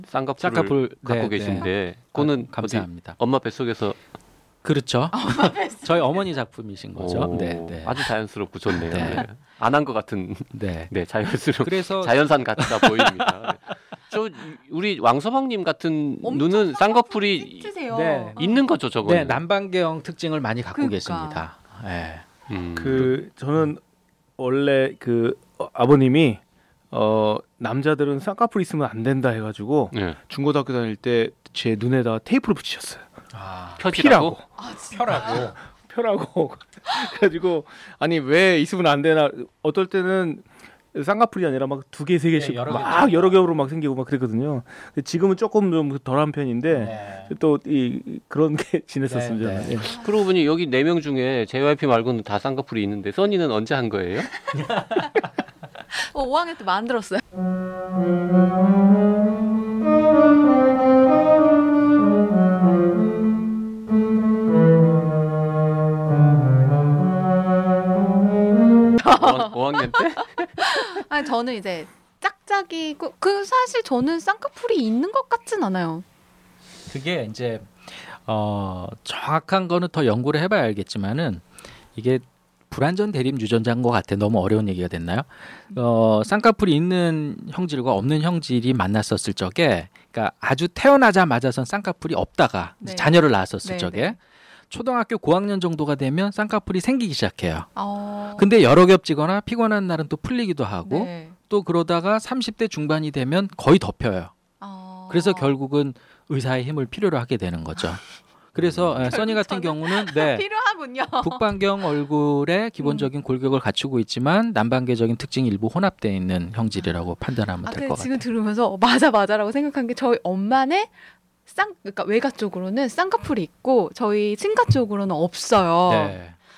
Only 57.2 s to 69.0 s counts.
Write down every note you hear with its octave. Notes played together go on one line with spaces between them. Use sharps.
F#3
F3
F#3
G3
G#3
A3
A3
D#4
D4
C4
C4
D#4
D4
D4
G#3
F#3
F3
A3
A3
A3
E3
D#3
D3
C3
D3
F#3
G3
G#3
A#3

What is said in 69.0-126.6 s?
5학 년 때? 아니 저는 이제 짝짝이고 그 사실 저는 쌍꺼풀이 있는 것 같진 않아요. 그게 이제 어 정확한 거는 더 연구를 해봐야 알겠지만은 이게 불완전 대립 유전자인 것 같아. 너무 어려운 얘기가 됐나요? 어 쌍꺼풀이 있는 형질과 없는 형질이 만났었을 적에, 그러니까 아주 태어나자마자선 쌍꺼풀이 없다가 네. 자녀를 낳았었을 네, 적에 네. 초등학교 고학년 정도가 되면 쌍꺼풀이 생기기 시작해요. 어... 근데 여러 겹지거나 피곤한 날은 또 풀리기도 하고 네. 또 그러다가 30대 중반이 되면 거의 덮여요. 어... 그래서 결국은 의사의 힘을 필요로 하게 되는 거죠. 그래서 에, 써니 같은 경우는 네, 필요하군요. 북방경 얼굴에 기본적인 골격을 갖추고 있지만 남방계적인 특징이 일부 혼합되어 있는 형질이라고 판단하면 아, 될 근데 것 지금 같아요. 들으면서 어, 맞아 맞아라고 생각한 게 저희 엄마는 쌍 그러니까 외가 쪽으로는 쌍꺼풀이 있고 저희 친가 쪽으로는 없어요. 네.